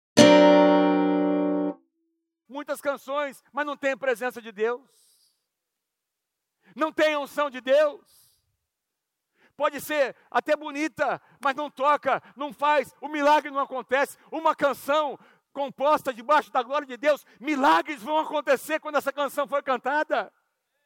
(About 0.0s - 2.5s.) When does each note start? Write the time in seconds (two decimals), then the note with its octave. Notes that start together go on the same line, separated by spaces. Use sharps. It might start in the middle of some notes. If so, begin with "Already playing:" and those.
0.17 F#3 C4 D4 A#4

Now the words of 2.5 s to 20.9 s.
muitas canções, mas não tem a presença de Deus, não tem a unção de Deus. Pode ser até bonita, mas não toca, não faz, o milagre não acontece. Uma canção composta debaixo da glória de Deus, milagres vão acontecer quando essa canção for cantada.